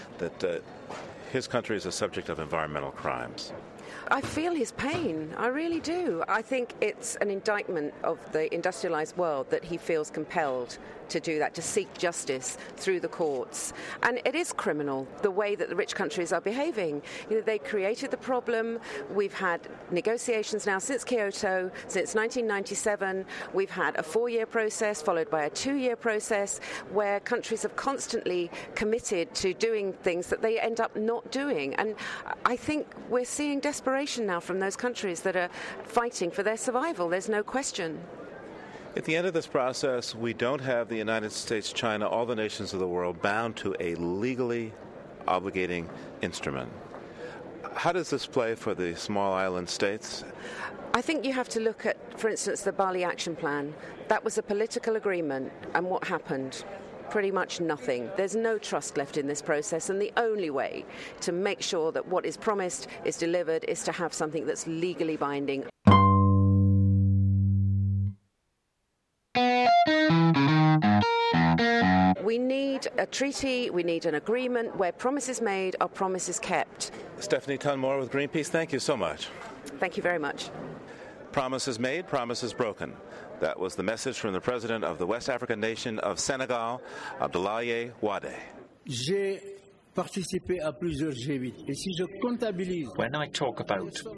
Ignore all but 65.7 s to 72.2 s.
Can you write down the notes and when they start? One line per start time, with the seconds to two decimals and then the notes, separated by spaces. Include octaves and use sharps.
65.87 G2 C6
69.36 B3
69.66 F5
69.87 D#4
70.10 E3
70.36 C#3
70.48 D#3
70.84 G#2
71.02 A#4
71.34 E2
71.59 A#3
71.82 F#2